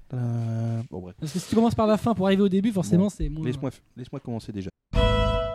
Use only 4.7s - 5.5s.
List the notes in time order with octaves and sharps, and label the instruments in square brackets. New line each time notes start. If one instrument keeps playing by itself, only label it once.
[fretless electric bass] D#1 G#1 [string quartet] B4 E5